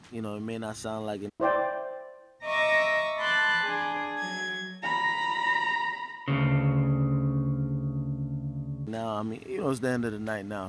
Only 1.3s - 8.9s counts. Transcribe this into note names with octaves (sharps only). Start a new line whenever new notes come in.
E4 C5 D5 G5
D#5 E5 A#5 C#6 D6 E6
A5 B5 C6 D6 F#6
D4 G#4
F#3 G#6
A#5 B5
D2 C#3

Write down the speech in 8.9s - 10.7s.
now. I mean, you know, it's the end of the night now.